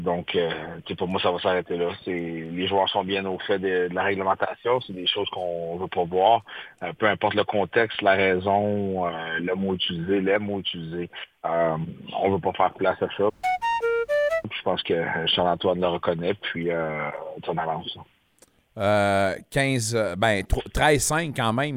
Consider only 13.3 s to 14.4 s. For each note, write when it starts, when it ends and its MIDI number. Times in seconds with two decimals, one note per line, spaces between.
13.44 13.55 78
13.62 13.80 82
13.82 14.03 70
14.09 14.28 74
14.30 14.38 76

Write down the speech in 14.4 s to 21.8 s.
Puis je pense que euh, Charles-Antoine le reconnaît. Puis euh, on avance. Euh, 15, euh, ben, tro- 13-5 quand même.